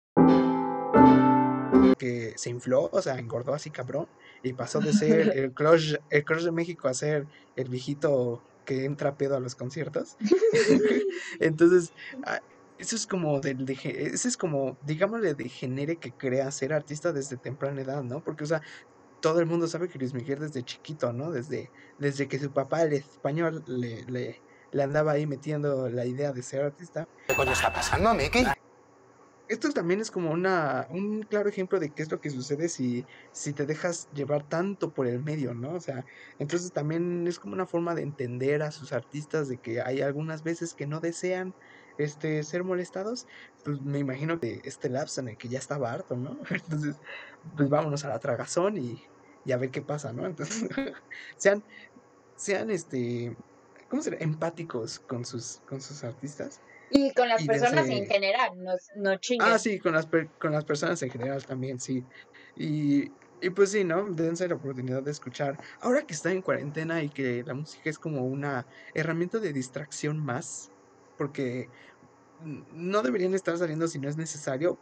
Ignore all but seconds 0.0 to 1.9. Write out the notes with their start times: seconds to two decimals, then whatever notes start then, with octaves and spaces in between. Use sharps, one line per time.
0.17 E3 A3 C4 G4
0.94 C3 A3 D4 A4
1.72 G3 C4 G4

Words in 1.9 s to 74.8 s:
que se infló, o sea, engordó así cabrón, y pasó de ser el crush, el crush de México a ser el viejito que entra pedo a los conciertos. Entonces, ah, eso es como del de, eso es como, digámosle, de genere que crea ser artista desde temprana edad, ¿no? Porque, o sea, todo el mundo sabe que Luis Miguel desde chiquito, ¿no? Desde, desde que su papá, el español, le, le, le andaba ahí metiendo la idea de ser artista. ¿Qué coño está pasando, Mickey? Esto también es como una, un claro ejemplo de qué es lo que sucede si, si te dejas llevar tanto por el medio, ¿no? O sea, entonces también es como una forma de entender a sus artistas de que hay algunas veces que no desean este ser molestados. Pues me imagino que este lapso en el que ya estaba harto, ¿no? Entonces, pues vámonos a la tragazón y, y a ver qué pasa, ¿no? Entonces, sean, sean este, ¿cómo se Empáticos con sus, con sus artistas. Y con las Y personas en general, no, no chinguen. Ah, sí, con las, per- con las personas en general también, sí. Y, y pues sí, ¿no? Dense la oportunidad de escuchar. Ahora que están en cuarentena y que la música es como una herramienta de distracción más, porque no deberían estar saliendo si no es necesario,